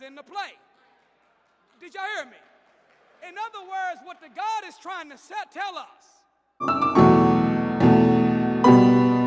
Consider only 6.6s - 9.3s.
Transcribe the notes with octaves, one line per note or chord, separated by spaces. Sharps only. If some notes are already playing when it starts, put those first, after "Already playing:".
Already playing: C#6 D6
E6
D6
E2 B2 F#3 A3 C#6
E2 B2 A3
B2 G3 B3 B5